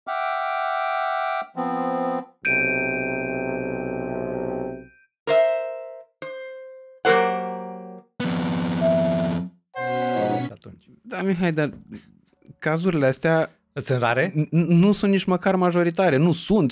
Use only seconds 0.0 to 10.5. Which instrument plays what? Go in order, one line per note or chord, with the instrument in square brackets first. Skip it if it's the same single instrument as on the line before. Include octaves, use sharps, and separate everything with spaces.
[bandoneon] E5 F#5 G5 D6 F6
F3 B3 C4
[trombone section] B1 C3 [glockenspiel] G6 D7 D#7
[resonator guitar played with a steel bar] A#4 C5 E5
C5
F#3 A#3 G4 A#4 C5 F#5
[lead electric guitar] F2 B3
[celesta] E5
[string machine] B2 C#4 B6 [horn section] C5 [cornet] F#5
[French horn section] G#2 F3 D#4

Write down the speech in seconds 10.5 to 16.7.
atunci. Da, Mihai, dar cazurile astea Sunt rare? n- nu sunt nici măcar majoritare, nu sunt